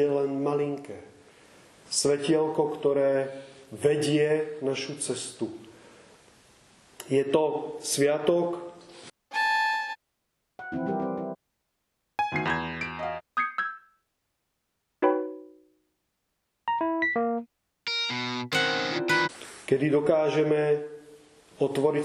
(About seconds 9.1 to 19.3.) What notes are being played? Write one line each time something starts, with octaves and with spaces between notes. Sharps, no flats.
G#5 A5
F#5
E3 F3 C4 E4
E3 G3 E4 G4 A#4
C4 C5
E4
G#5
D2 D#3 C7
E2 B5 G6 G#6
D7
D#5 F5
D#6 G6 G#6 C7 C#7
E6 G6 G#6
D#4 F#4 B4 C#5 G5 B5
A#5
E4
B6
A#3
A#4
B2
D#3 C4 C#4 A#4 C5 F#5
E4 F4 D5
D#3 E3 B4 A#5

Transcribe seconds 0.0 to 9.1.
len malinké. Svetielko, ktoré vedie našu cestu je to sviatok,